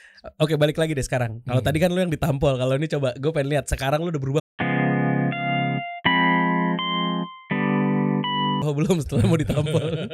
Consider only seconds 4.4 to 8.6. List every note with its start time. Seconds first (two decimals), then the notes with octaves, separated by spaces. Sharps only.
4.60 C#3 F3 G#3 B3
5.32 F5
6.05 F3 G#3 C4 B5
6.79 C6
7.51 D3 G3 B3
8.24 B5